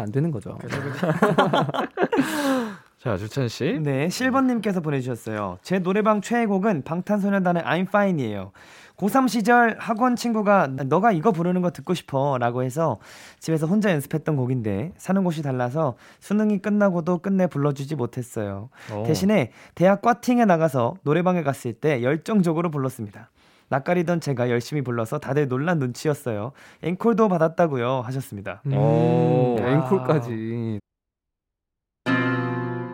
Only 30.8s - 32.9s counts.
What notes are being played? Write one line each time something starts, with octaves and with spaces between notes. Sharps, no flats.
B2 F3 C4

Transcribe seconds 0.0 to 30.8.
안 되는 거죠. 자 주찬 씨, 네, 실버님께서 보내주셨어요. 제 노래방 최애곡은 방탄소년단의 I'm Fine이에요. 고3 시절 학원 친구가 너가 이거 부르는 거 듣고 싶어 라고 해서 집에서 혼자 연습했던 곡인데 사는 곳이 달라서 수능이 끝나고도 끝내 불러주지 못했어요. 어. 대신에 대학 과팅에 나가서 노래방에 갔을 때 열정적으로 불렀습니다. 낯가리던 제가 열심히 불러서 다들 놀란 눈치였어요. 앵콜도 받았다고요 하셨습니다. 음, 오. 네, 앵콜까지.